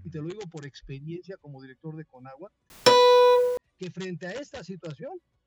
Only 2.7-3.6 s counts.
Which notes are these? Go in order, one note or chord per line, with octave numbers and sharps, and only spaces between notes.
B4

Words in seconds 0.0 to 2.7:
y te lo digo por experiencia como director de Conagua,